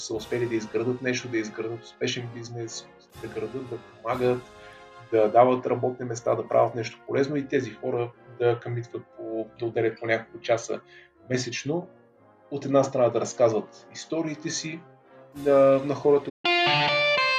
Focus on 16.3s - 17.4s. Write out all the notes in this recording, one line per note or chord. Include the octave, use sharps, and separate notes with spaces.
F4
D3
D5
C5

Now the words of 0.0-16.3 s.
са успели да изградат нещо, да изградат успешен бизнес, да градат, да помагат, да дават работни места, да правят нещо полезно и тези хора да къмитват по, да отделят по няколко часа месечно. От една страна да разказват историите си на, на хората,